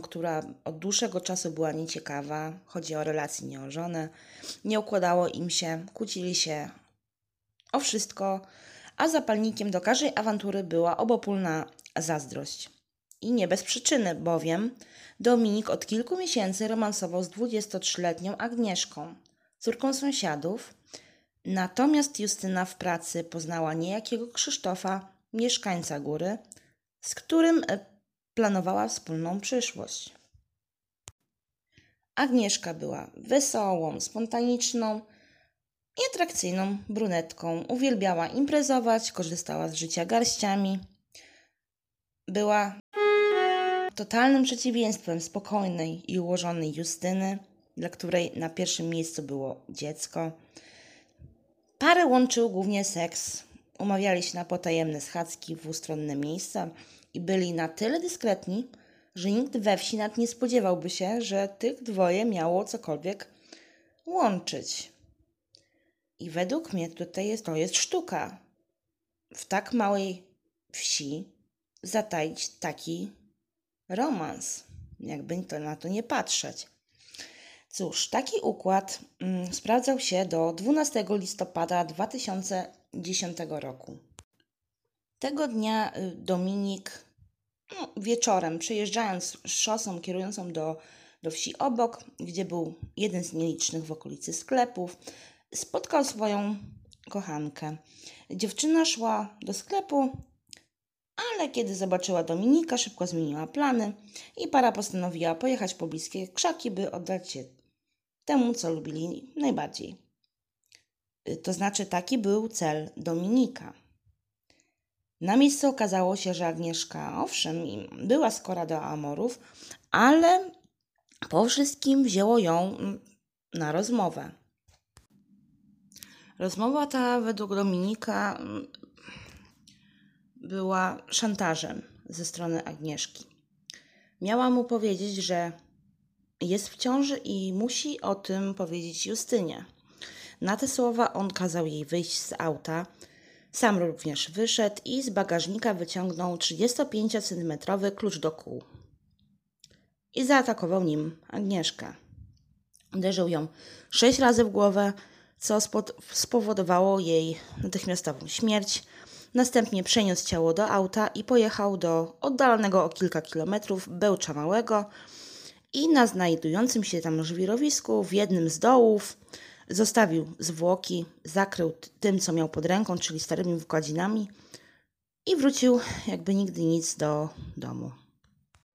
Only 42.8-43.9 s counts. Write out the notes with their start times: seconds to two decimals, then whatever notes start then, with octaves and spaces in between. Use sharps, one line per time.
42.95 G#4
43.34 F#4